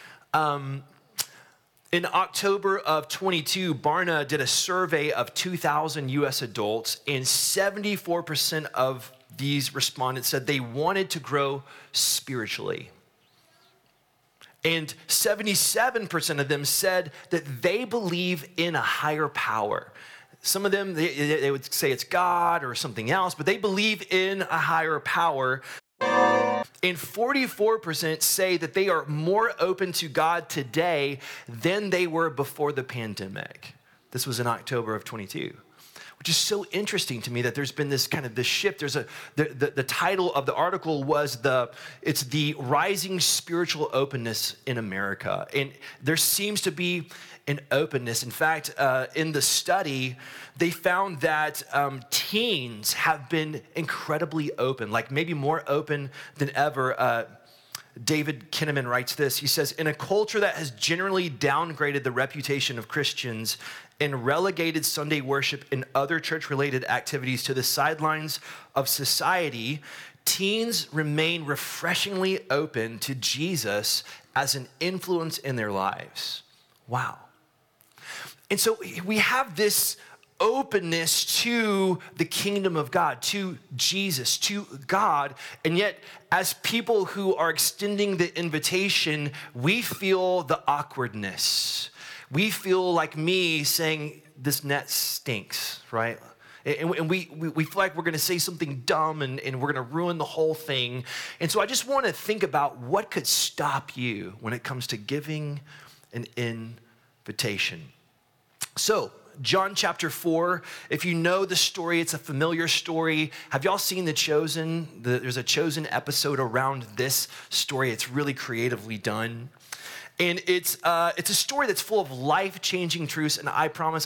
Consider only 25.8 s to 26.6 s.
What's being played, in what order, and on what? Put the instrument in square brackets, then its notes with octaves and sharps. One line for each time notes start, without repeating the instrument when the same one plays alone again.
[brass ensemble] A2 F#3 B3 [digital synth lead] C5 [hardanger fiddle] D5 A#5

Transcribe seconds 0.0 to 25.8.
um, in October of 22, Barna did a survey of 2,000 US adults, and 74% of these respondents said they wanted to grow spiritually. And 77% of them said that they believe in a higher power. Some of them, they, they, would say it's God or something else, but they believe in a higher power.